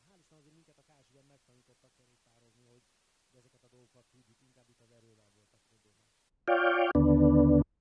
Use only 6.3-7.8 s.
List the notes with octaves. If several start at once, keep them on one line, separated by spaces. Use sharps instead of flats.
F4 C#5 D5 F5 G5
D#2 D3 B3 D4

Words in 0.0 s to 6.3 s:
Hál' Isten azért minket a KSI-ben megtanítottak kerékpározni, hogy ezeket a dolgokat tudjuk, inkább itt az erővel voltak problémák.